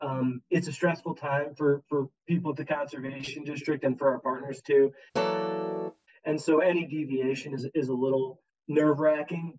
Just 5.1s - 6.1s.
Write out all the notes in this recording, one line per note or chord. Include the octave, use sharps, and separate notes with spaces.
E3 F#3 A#3 A4 D5